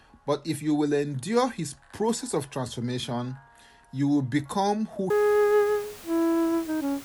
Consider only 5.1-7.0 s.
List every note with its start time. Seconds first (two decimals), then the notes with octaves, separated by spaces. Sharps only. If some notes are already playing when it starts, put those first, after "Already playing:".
Already playing: G#4
6.06 E4
6.67 D#4
6.82 C#4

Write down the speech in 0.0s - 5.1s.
but if you will endure His process of transformation, you will become who